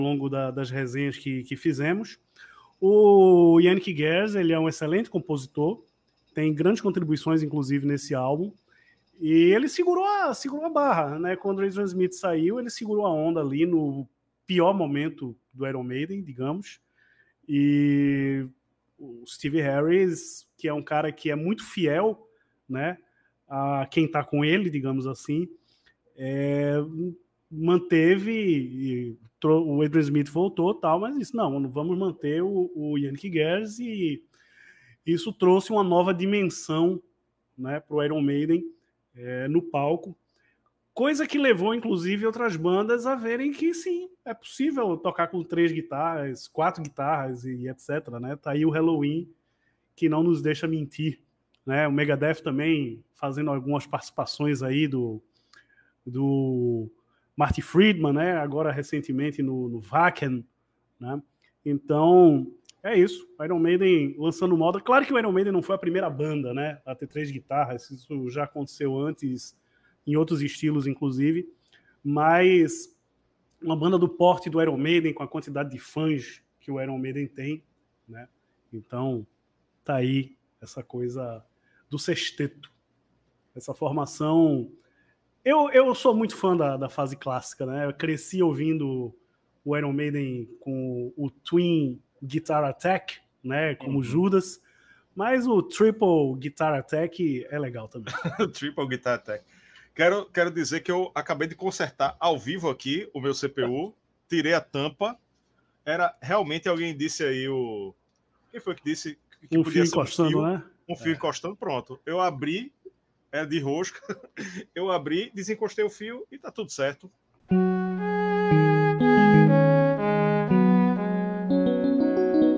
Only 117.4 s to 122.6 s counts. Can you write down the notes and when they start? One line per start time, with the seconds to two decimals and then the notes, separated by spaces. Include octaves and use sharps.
117.51 F#3 F#4
118.01 G#4
118.51 D#3
119.00 B3 G#4
119.17 G#3
119.34 D#3
119.51 C#4
120.01 G#3
120.51 F#3 B3
121.00 G#3
121.50 F#3 C#4
121.66 B3
121.84 C#4
122.00 F#3 D#4
122.17 F#4
122.34 D#4
122.42 B3